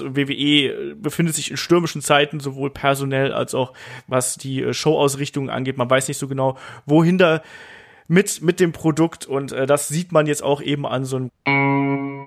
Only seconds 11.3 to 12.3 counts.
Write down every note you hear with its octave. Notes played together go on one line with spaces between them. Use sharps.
C#3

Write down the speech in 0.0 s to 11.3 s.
WWE befindet sich in stürmischen Zeiten, sowohl personell als auch was die äh, Showausrichtung angeht. Man weiß nicht so genau, wohin da mit, mit dem Produkt und äh, das sieht man jetzt auch eben an so einem